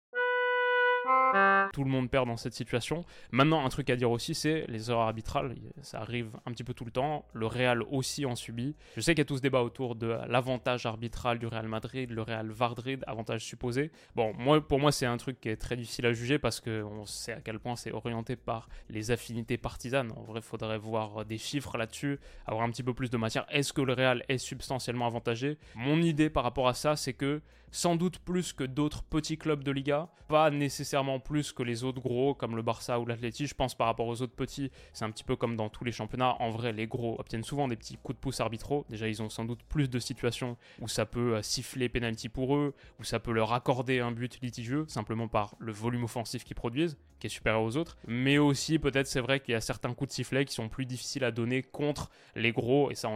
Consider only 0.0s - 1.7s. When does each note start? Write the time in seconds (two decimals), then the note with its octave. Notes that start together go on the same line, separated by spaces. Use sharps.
0.16 B4
1.06 C4
1.33 G3